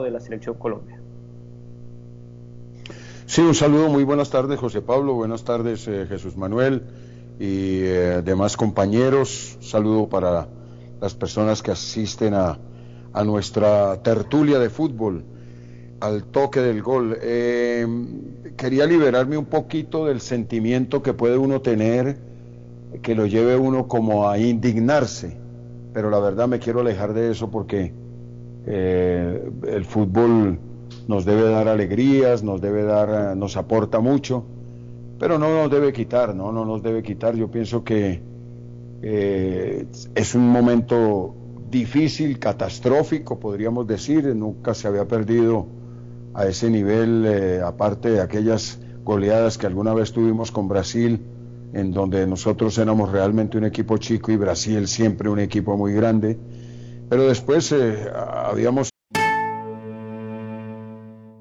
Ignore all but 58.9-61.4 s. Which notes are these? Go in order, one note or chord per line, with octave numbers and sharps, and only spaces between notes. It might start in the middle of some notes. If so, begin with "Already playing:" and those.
A2 A4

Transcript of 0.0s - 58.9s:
de la selección Colombia. Sí, un saludo, muy buenas tardes José Pablo, buenas tardes eh, Jesús Manuel y demás compañeros, saludo para las personas que asisten a, a nuestra tertulia de fútbol, al toque del gol. Eh, quería liberarme un poquito del sentimiento que puede uno tener, que lo lleve uno como a indignarse, pero la verdad me quiero alejar de eso porque eh, el fútbol nos debe dar alegrías, nos debe dar, nos aporta mucho, pero no nos debe quitar, no, no nos debe quitar. Yo pienso que eh, es un momento difícil, catastrófico, podríamos decir. Nunca se había perdido a ese nivel, eh, aparte de aquellas goleadas que alguna vez tuvimos con Brasil, en donde nosotros éramos realmente un equipo chico y Brasil siempre un equipo muy grande. Pero después eh, habíamos